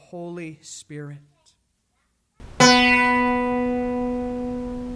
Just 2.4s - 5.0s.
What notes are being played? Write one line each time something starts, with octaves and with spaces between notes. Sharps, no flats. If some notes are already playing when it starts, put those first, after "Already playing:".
B3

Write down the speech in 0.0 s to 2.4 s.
Holy Spirit.